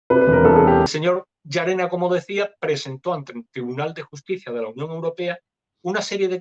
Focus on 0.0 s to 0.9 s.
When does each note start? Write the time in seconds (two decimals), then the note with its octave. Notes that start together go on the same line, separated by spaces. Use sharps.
0.10 C3 B4
0.21 B4
0.27 E1
0.33 A#4
0.45 E2 A4
0.56 G#4
0.67 G4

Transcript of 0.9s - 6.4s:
señor Yarena, como decía, presentó ante el Tribunal de Justicia de la Unión Europea una serie de